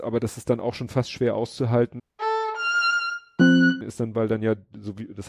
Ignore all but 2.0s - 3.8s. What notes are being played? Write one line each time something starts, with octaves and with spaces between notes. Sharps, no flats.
A4
F6
F3 C4 F#6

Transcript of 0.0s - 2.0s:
aber das ist dann auch schon fast schwer auszuhalten,